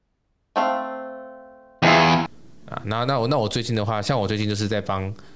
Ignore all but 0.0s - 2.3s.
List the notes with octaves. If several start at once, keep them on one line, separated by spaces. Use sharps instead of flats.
A3 C4 F5
E2 G3 E4 F4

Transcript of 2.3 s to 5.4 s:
啊，那那我那我最近的话，像我最近就是在帮